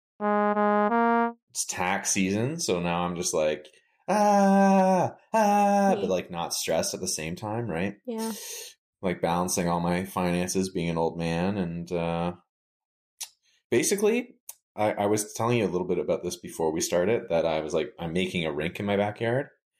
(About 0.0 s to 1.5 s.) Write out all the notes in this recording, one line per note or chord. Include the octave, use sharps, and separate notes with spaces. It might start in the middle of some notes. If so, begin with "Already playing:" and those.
G#3
G#3
A#3